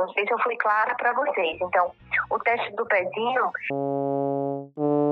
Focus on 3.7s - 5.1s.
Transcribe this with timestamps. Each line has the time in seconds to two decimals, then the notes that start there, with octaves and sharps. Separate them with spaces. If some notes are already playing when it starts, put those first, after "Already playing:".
Already playing: C#3
4.78 D3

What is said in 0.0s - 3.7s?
Não sei se eu fui clara para vocês. Então, o teste do pezinho,